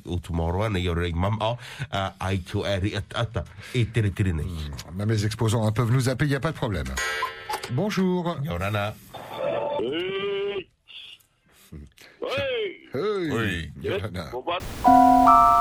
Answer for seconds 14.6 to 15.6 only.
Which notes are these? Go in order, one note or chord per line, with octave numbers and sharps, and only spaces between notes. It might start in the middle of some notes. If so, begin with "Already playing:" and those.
C4 F5 F#5 B5
F5 A#5 D6 E6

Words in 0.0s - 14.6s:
o tu mauro ana i ora i mama uh, ai to e ri ata e tere tere nei Même les exposants hein, peuvent nous appeler, il n'y a pas de problème. Bonjour. Ia ora nā Hey! Hey! Hey. Oi. Yolanda. Ko ba